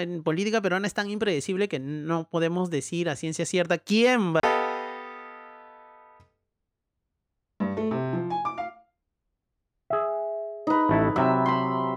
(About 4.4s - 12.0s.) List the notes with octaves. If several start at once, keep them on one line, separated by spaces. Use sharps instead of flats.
B3 G4 A4 D#5 F5
G2
A3
C3
F3
G#5
D6
F5
G#4 E5
D#4 B4
A1 A3 E4
C3 F#3 E5
B5 C6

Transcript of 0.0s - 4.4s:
En política peruana es tan impredecible que no podemos decir a ciencia cierta quién va